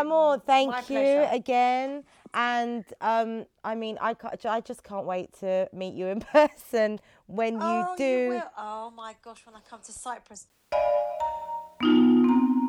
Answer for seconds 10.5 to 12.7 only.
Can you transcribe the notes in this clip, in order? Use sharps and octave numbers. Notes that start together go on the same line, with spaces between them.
D5 D#5 F5 G#5 B5
A#5
B3 D#4 F4
C4 A#5